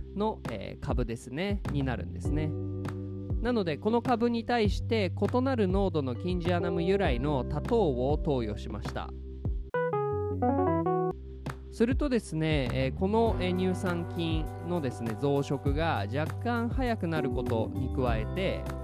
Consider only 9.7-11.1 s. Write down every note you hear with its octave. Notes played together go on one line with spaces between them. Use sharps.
E3 B4
C#3 G#4
F#2
F#2
B3
F#2 C#4
F#4
E3 E4
E3 F#4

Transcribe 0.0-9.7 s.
の、株ですね。になるんですね。なのでこの株に対して異なる濃度のキンジアナム由来の多糖を投与しました。